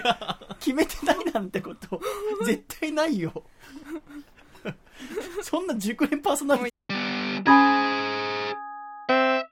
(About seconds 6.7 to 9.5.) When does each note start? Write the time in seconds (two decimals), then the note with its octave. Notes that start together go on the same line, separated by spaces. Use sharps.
6.90 G3 B3
7.47 C#4 G#4 C5 G#5 B5 D#6 G#6
9.09 C4 E5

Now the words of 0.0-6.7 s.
決めてないなんてこと、絶対ないよ。そんな熟練パーソナリティ。